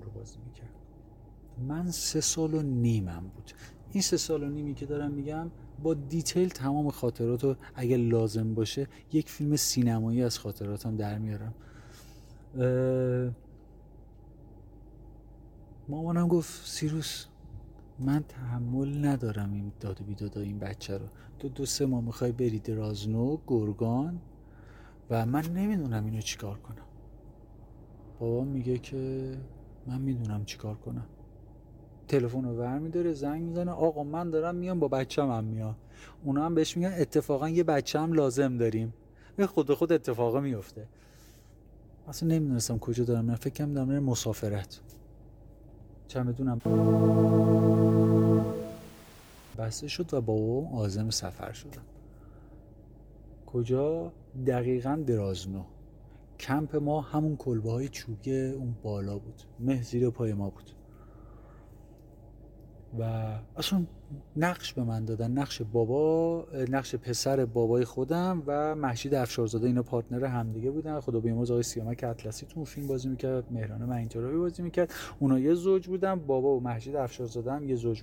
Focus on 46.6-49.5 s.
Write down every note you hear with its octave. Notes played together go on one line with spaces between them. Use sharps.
A2 E3 A3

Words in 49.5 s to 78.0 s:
بسته شد و با او آزم سفر شدم. کجا؟ دقیقا درازنو. کمپ ما همون کلبه های چوبی اون بالا بود. مه زیر پای ما بود. و اصلا نقش به من دادن. نقش بابا نقش پسر بابای خودم و محشید افشارزاده. اینا پارتنر همدیگه بودن. خدا بیامرز آقای سیامک اطلسی تو فیلم بازی می‌کرد. مهران منیتورایی بازی می‌کرد. اونا یه زوج بودن. بابا و محشید افشارزاده هم یه زوج